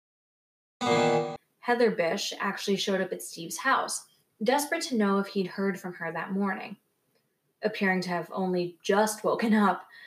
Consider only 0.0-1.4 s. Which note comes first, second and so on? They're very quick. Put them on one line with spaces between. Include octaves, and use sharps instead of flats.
B3 A#2 E3 D#3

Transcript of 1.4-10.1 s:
Heather Bish actually showed up at Steve's house, desperate to know if he'd heard from her that morning. Appearing to have only just woken up,